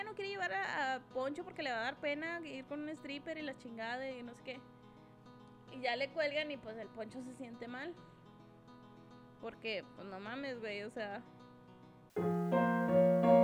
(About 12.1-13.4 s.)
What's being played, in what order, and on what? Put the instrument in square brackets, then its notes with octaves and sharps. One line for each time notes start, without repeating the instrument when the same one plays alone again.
[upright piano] F3 G#4
A#3 C5
F3 C#5
A#3 C#5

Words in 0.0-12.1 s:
no quiere llevar a, Poncho porque le va a dar pena ir con un stripper y la chingada y no sé qué. Y ya le cuelgan y pues el Poncho se siente mal. Porque, pues no mames, güey, o sea.